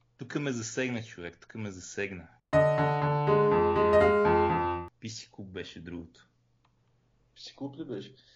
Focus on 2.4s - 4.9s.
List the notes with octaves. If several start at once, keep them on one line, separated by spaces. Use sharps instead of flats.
D3 D#5
D3
D3
G#3
F2
G#3
D#5
G#3 F5
F2
F2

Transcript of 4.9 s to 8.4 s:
Писи клуб беше другото. Писи клуб ли беше?